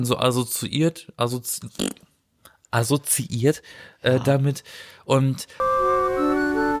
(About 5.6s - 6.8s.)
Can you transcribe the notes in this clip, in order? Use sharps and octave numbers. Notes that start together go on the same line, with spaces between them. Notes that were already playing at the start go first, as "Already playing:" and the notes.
Already playing: C5 D6
F#4
D4 E6
F#6
A4 F#6